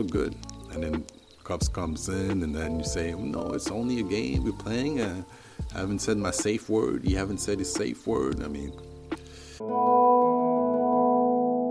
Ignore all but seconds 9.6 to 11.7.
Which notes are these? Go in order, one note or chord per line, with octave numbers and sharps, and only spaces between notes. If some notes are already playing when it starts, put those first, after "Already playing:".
Already playing: A2
B3
B3
B3
E3
E3
A2
B3
E3